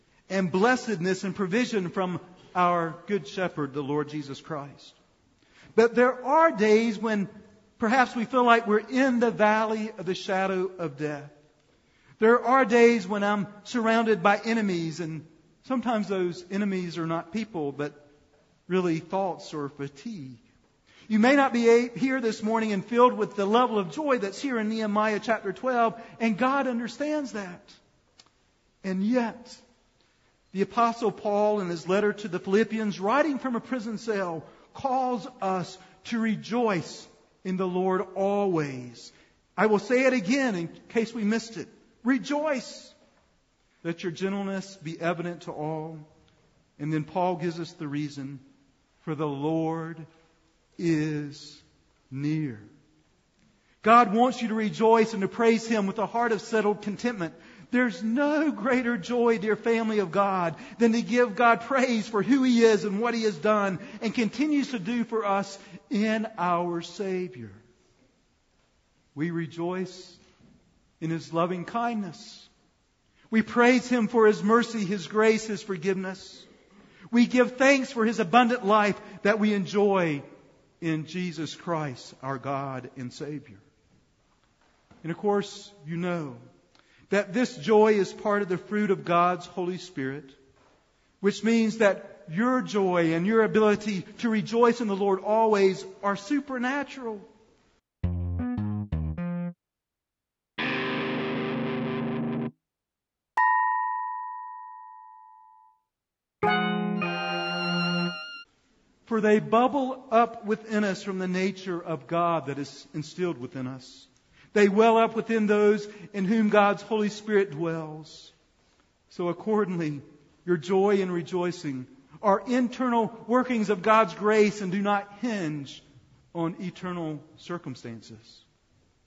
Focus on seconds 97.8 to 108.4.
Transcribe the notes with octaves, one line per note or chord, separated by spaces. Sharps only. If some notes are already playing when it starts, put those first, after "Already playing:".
F2
B3
G#2
D#2
F3
D#2 C3
A5 B5 A#6
F3 G#3 G#4 F#5
F3 D#5 G5 F6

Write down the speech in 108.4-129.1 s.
For they bubble up within us from the nature of God that is instilled within us. They well up within those in whom God's Holy Spirit dwells. So accordingly, your joy and rejoicing are internal workings of God's grace and do not hinge on eternal circumstances.